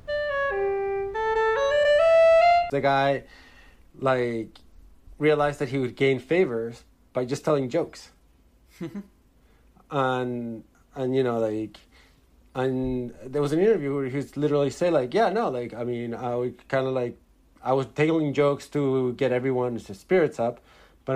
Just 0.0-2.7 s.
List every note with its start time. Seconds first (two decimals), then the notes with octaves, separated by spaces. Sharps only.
0.08 D5
0.30 C#5
0.51 G4
1.15 A4
1.36 A4
1.56 C#5
1.71 D5
1.85 D5
1.99 E5
2.41 F5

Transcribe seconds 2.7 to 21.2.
the guy like realized that he would gain favors by just telling jokes. And and you know like and there was an interview where he was literally say like yeah no like i mean i would kind of like i was telling jokes to get everyone's spirits up but